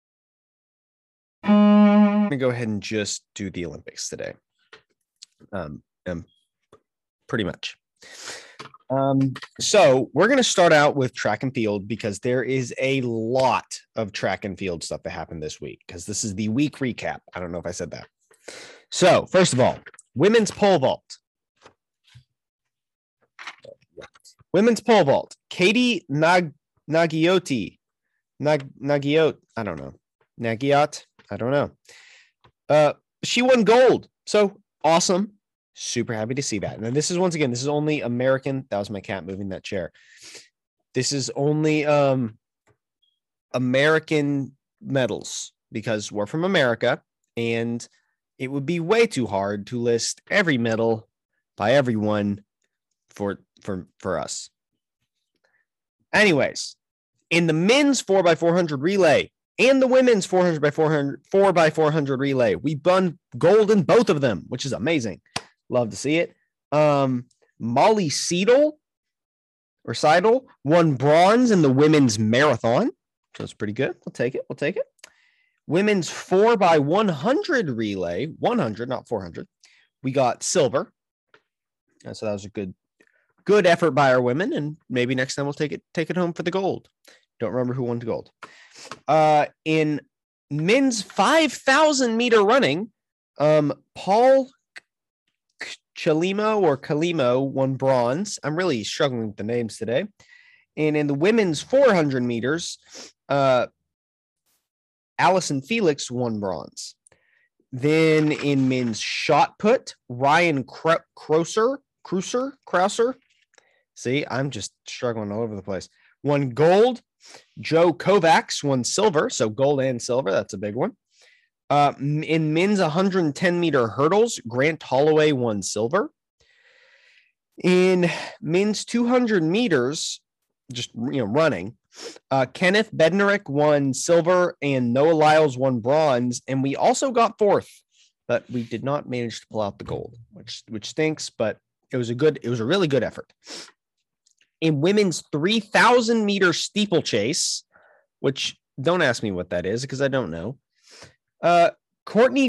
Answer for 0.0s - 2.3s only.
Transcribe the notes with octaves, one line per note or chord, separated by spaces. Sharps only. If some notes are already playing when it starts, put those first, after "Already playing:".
G#3